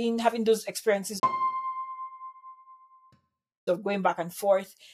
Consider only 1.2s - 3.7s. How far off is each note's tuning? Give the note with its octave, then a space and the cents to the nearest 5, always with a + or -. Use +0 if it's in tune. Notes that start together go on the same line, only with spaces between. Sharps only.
C6 -5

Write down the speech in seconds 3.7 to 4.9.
of going back and forth.